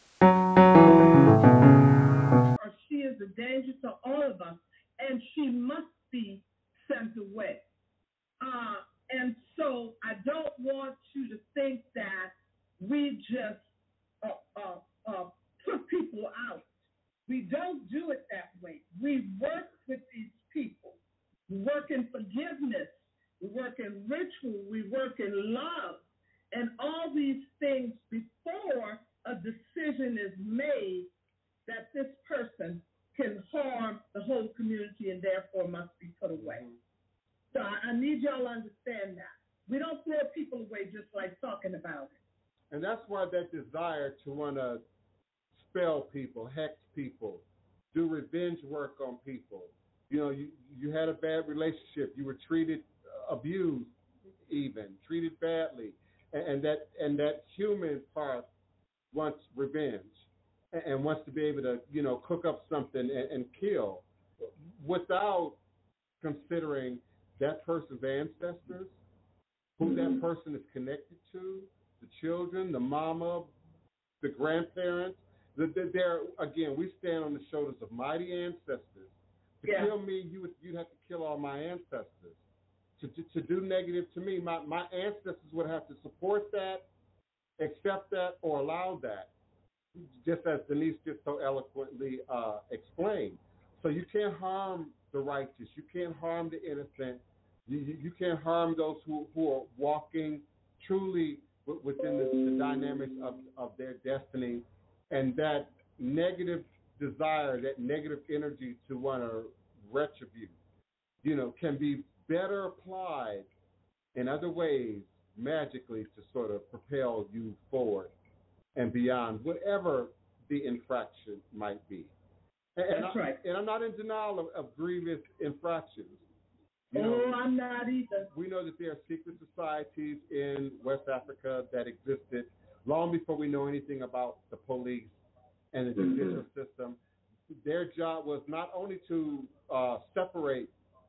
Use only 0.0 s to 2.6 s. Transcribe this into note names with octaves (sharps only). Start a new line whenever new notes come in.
F#3
F#3
E3
E3
E3
C#3
A2
B2
C#3
B2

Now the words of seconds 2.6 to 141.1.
or she is a danger to all of us, and she must be sent away. Uh, and so I don't want you to think that we just uh, uh, put people out. We don't do it that way. We work with these people. We work in forgiveness. We work in ritual. We work in love. And all these things before a decision is made that this person can harm the whole community and therefore must be put away. So I need y'all to understand that. We don't throw people away just like talking about it. And that's why that desire to want to spell people, hex people, do revenge work on people. You know, you, you had a bad relationship. You were treated, uh, abused even, treated badly. And, and that and that human part wants revenge and, and wants to be able to, you know, cook up something and, and kill without considering that person's ancestors, who that mm-hmm. person is connected to, the children, the mama, the grandparents, there again, we stand on the shoulders of mighty ancestors. To yeah. kill me, you would you'd have to kill all my ancestors. To, to to do negative to me, my my ancestors would have to support that, accept that, or allow that. Just as Denise just so eloquently uh, explained. So you can't harm the righteous. You can't harm the innocent. You, you, you can't harm those who, who are walking truly within the, the dynamics of, of their destiny, and that negative desire, that negative energy to want to retribute, you know, can be better applied in other ways magically to sort of propel you forward and beyond whatever the infraction might be. And That's I, right. And I'm not in denial of, of grievous infractions. You know, oh, I'm not either. We know that there are secret societies in West Africa that existed long before we know anything about the police and the mm-hmm. judicial mm-hmm. system. Their job was not only to uh, separate